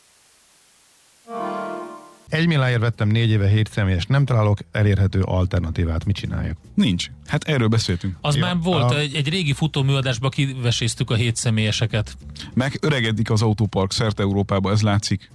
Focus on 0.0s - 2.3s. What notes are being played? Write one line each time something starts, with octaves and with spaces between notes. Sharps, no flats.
D#3 G3 A3 A#3 F4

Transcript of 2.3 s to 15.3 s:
Egy milliáért vettem 4 éve 7 személyes, nem találok elérhető alternatívát. Mit csináljak? Nincs. Hát erről beszéltünk. Az Jó, már volt, a- egy, egy régi futóműadásban kiveséztük a hét személyeseket. Meg öregedik az autópark szerte Európába, ez látszik.